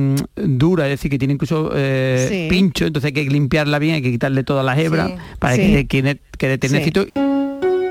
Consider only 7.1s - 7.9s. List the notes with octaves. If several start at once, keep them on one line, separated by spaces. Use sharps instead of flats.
C#4
F#4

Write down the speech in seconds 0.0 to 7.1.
dura, es decir, que tiene incluso eh, Sí. pincho, entonces hay que limpiarla bien, hay que quitarle todas las hebras Sí. para que quede, quede ternecito Sí.